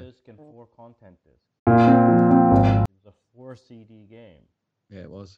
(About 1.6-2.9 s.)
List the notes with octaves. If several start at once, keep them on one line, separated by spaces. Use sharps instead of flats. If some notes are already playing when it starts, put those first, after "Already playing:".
A#2
C4
F3
C4
G#1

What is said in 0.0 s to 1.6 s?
disc and four content discs.